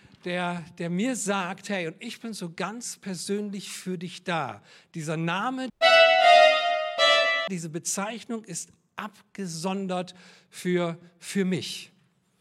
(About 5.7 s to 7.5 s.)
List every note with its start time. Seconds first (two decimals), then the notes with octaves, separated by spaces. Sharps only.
5.82 E5 F#5
6.21 D#5 F5
6.98 D5 E5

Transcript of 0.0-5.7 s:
der, der mir sagt, hey, und ich bin so ganz persönlich für dich da. Dieser Name,